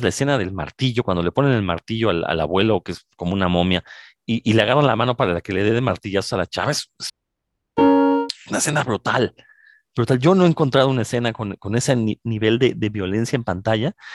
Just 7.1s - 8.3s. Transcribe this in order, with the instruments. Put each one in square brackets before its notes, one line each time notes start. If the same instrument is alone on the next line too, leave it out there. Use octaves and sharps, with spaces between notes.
[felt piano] C#4 [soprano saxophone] A#4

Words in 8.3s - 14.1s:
una escena brutal. Brutal. Yo no he encontrado una escena con, ese nivel de, de, violencia en pantalla